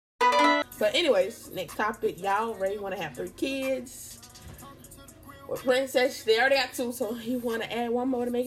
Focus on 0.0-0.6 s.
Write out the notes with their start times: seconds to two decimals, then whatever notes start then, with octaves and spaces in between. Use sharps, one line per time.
0.21 B3 B4
0.32 D5
0.39 D4
0.44 E5